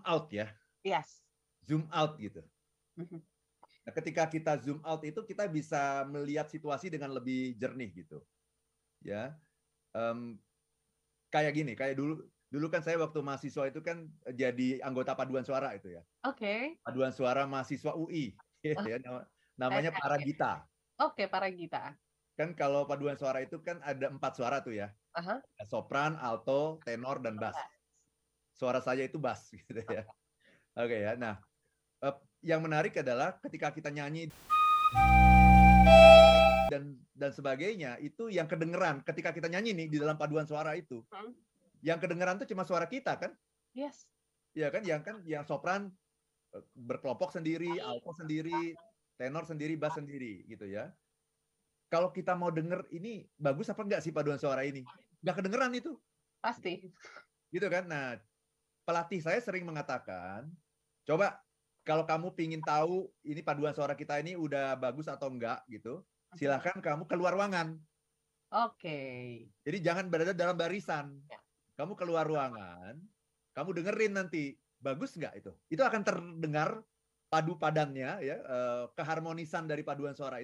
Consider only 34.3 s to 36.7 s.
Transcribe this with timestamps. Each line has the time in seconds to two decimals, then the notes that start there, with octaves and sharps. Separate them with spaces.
34.50 D#6
34.95 B1 G5
35.88 E5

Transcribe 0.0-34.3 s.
out ya. Yes. Zoom out gitu. Mhm. Nah, ketika kita zoom out itu kita bisa melihat situasi dengan lebih jernih gitu. Ya. Um, kayak gini, kayak dulu dulu kan saya waktu mahasiswa itu kan jadi anggota paduan suara itu ya. Oke. Okay. Paduan suara mahasiswa UI. Oh. ya, namanya para Gita. Oke, okay, para Gita. Kan kalau paduan suara itu kan ada empat suara tuh ya. Uh-huh. Sopran, alto, tenor, dan bass. Suara saya itu bass gitu ya. Oke okay, ya. Nah, eh, yang menarik adalah ketika kita nyanyi